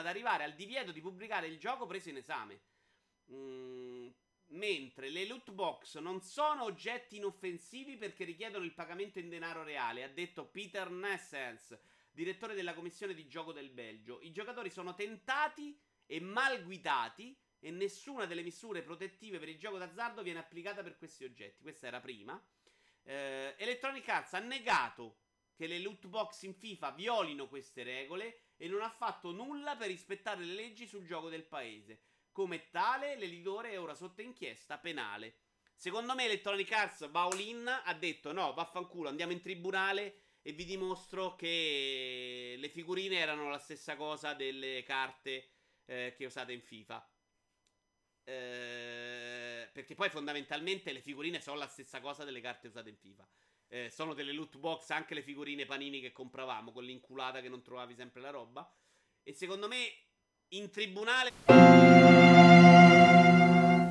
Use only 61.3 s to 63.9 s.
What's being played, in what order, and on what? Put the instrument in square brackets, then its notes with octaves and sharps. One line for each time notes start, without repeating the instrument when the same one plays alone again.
[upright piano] B2 C4 [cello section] F3 F5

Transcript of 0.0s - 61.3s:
ad arrivare al divieto di pubblicare il gioco preso in esame. Mm, mentre le loot box non sono oggetti inoffensivi perché richiedono il pagamento in denaro reale, ha detto Peter Nessens, direttore della commissione di gioco del Belgio. I giocatori sono tentati e mal guidati e nessuna delle misure protettive per il gioco d'azzardo viene applicata per questi oggetti. Questa era prima. Eh, Electronic Arts ha negato che le loot box in FIFA violino queste regole e non ha fatto nulla per rispettare le leggi sul gioco del paese. Come tale, l'editore è ora sotto inchiesta penale. Secondo me Electronic Arts, Baolin ha detto no, vaffanculo, andiamo in tribunale e vi dimostro che le figurine erano la stessa cosa delle carte eh, che usate in FIFA. Eh, perché poi fondamentalmente le figurine sono la stessa cosa delle carte usate in FIFA. Eh, sono delle loot box anche le figurine panini che compravamo con l'inculata che non trovavi sempre la roba. E secondo me in tribunale